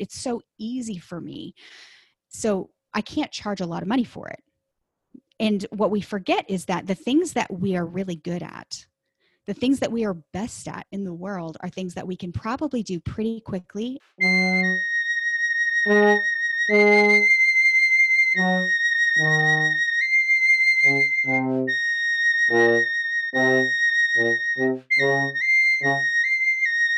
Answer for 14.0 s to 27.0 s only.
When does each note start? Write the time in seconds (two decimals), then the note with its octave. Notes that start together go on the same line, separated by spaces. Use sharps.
14.21 F#3 C7
14.63 A#6
15.86 G#3
16.69 G#3 C7
18.36 F#3 A#6
19.19 D#3
20.01 C7
20.84 C#3
21.26 C3
21.68 A#6
22.51 A#2
23.33 C3 A#6
24.17 A#2
24.58 C3
24.91 C7
24.99 C#3 A#6
25.34 A#6
25.41 C7
25.82 C#3 A#6
26.24 C7
26.65 A#6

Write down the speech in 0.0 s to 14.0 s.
It's so easy for me. So I can't charge a lot of money for it. And what we forget is that the things that we are really good at, the things that we are best at in the world, are things that we can probably do pretty quickly